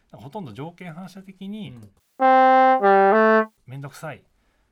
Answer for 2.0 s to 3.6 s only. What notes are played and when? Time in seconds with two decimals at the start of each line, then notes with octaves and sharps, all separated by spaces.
2.21 C4
2.82 G3
3.12 A3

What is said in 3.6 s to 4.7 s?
面倒くさい。